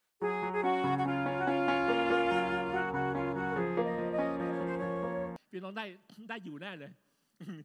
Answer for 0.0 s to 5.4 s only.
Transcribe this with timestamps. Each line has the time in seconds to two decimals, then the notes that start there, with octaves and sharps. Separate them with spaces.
0.21 F#3 G#4
0.42 F#3
0.52 G#4
0.63 C#4 F#4
0.84 C#3
0.97 F#4
1.05 C#4 F4
1.26 C#4
1.38 F#4
1.47 C#4 F4
1.68 C#4
1.88 A#3
2.10 A#3
2.31 F#3
2.52 F#3
2.72 F#3 F#4
2.93 C#3 F#4
3.14 C#4 F4
3.35 F#3 F#4
3.50 A#4
3.56 F3 G#4
3.77 A#3
3.84 D#5
3.98 F3
4.11 D#5
4.18 C#4
4.39 F3 D#5
4.52 C#5
4.60 F3 C5
4.78 F3 C#5
5.03 A#3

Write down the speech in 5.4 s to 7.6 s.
พี่น้องได้ได้อยู่แน่เลย